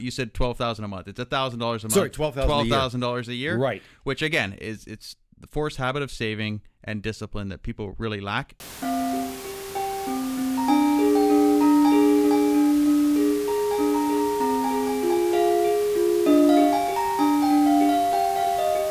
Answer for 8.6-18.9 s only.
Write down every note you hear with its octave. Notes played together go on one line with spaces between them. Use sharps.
C4 F5
G4
G4
G4 G5
C4
C4
A#5
D4 G#5
G#4
G5
D4
D4 A#5
G#5
G#4
D4
G#5
D4
D4
G#4
G#4 A#5
G#5
D4
A#5
G#4
A#5
C4 A#5
G#5
G#4
G#5
F4
G#5
G#4 F5
G#4
F4
D4 D#5
F5
G4
G#5
G4
A#5
D4 G#5
G5
D4
F5
G4
F5
G4 G5
F5
G4
D#5
G4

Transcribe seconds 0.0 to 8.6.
Wolf, you said twelve thousand a month. It's thousand dollars a month. Sorry, twelve thousand dollars a year. Right. Which again is it's the forced habit of saving and discipline that people really lack.